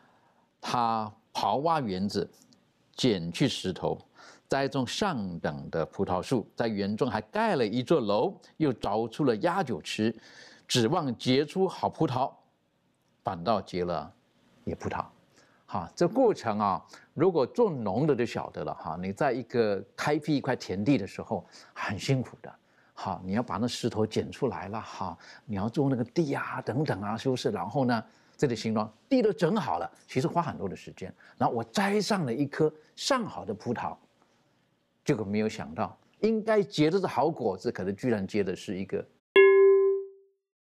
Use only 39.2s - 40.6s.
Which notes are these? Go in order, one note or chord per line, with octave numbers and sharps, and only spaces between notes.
G4